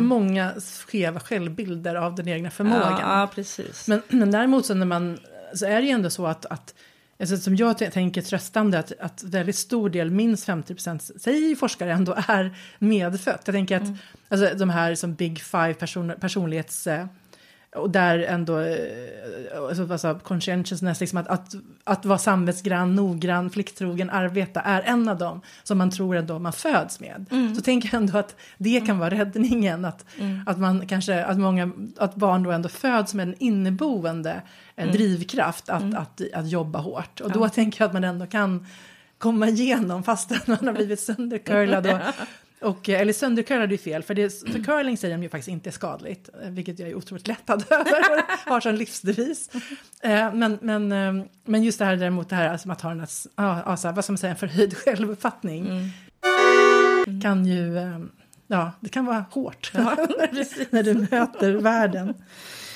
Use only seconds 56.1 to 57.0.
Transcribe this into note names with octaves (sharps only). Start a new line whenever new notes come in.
F#4 D5 F#5
B3 G4 G#4